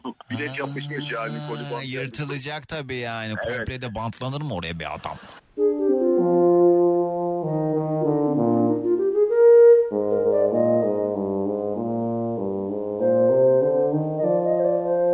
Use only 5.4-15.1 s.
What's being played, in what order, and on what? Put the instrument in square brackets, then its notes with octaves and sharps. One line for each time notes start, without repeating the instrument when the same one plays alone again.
[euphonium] D4 [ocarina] G#4
[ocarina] G4
[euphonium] C4
[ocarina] F4
[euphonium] F3
[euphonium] D#3 [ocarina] D#4
[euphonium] D#3
[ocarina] F4
[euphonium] D3 [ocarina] D#4
[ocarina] C4
[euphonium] A#2
[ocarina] D4
D#4
F4
G4
G#4
A#4
[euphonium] G#2
[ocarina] A#4
[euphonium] G#2
[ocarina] D5
[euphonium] A#2 [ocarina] D#5
[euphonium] G#2
G2
G#2
A#2
G2
G#2
[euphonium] A#2 [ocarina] C5
[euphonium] C3
D3
D#3
[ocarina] D#5
[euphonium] F3 [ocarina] D5
[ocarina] D#5
C5
D5
C5